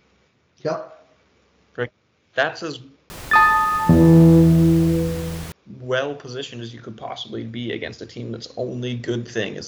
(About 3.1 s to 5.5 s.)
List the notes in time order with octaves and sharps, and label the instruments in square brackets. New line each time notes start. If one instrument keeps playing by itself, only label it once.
[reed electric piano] A5 D#6 A6
[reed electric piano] E2 [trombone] E3